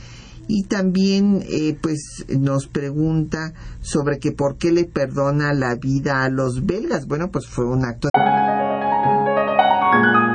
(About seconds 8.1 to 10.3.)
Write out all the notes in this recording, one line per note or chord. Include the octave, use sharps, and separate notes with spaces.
C#3 G#3 F#5
G#5
G#5
D#5
C#5
D#5
G#5
A#5
C#3 G#3 G#5
C#5
D#5
D#5
F#5
A#5
C#6
A#2 G#3 G#6
F#6
D#6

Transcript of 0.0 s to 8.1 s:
Y también, eh, pues, nos pregunta sobre que por qué le perdona la vida a los belgas. Bueno, pues fue un acto